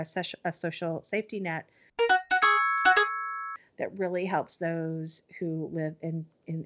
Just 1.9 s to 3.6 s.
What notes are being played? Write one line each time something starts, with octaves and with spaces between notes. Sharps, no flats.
A#4
F#4
F#4
G#4 C#6 E6 G#6 C#7
F#4
G#4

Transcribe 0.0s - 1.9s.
se- a, social safety net